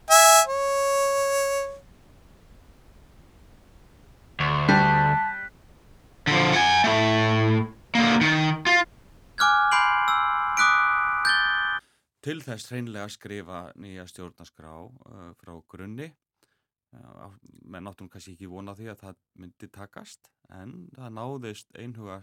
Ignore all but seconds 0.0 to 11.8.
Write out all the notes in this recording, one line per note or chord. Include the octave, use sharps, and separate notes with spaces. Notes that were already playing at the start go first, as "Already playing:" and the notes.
E5 G#5
C#5
D2
G3 A5 F#6 B6
D3 F3
F#5 G#5
A2 A3
D3 A#3
D#3
F4
G#5 D6 F6 F#6 G#6
B5 C6 G6 C7 D7 F#7
E6
D6 D#6 F#6 B6 D7
G6 A6 G7